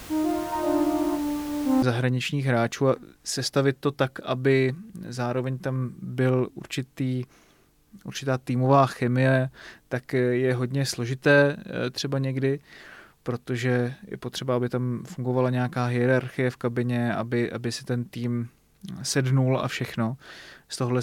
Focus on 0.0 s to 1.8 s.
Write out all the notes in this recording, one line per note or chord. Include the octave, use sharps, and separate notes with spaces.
D#4
F4
D#4
D#4
D4
C4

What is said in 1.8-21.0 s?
zahraničních hráčů a sestavit to tak, aby zároveň tam byl určitý určitá týmová chemie, tak je hodně složité eh, třeba někdy, protože je potřeba, aby tam fungovala nějaká hierarchie v kabině, aby, aby si ten tým sednul a všechno. Z tohohle